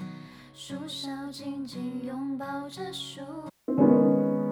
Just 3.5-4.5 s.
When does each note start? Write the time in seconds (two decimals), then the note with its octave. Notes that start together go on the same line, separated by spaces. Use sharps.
3.68 C4
3.78 D#3 G#3 B3 C#4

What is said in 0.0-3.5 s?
树梢紧紧拥抱着树